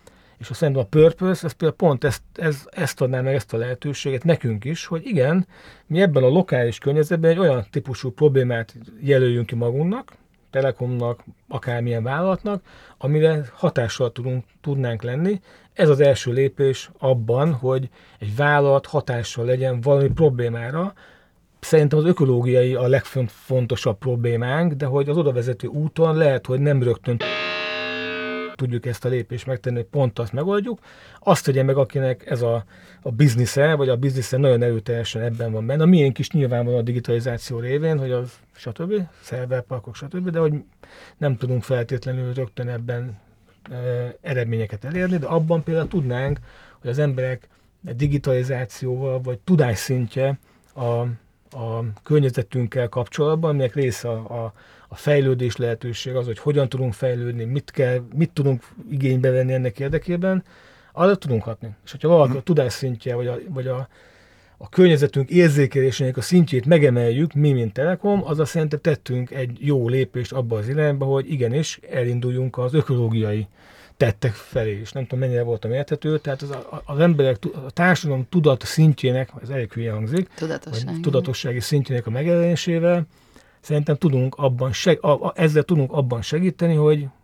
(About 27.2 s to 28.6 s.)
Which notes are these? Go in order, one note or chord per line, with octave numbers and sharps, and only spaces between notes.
A4 D#5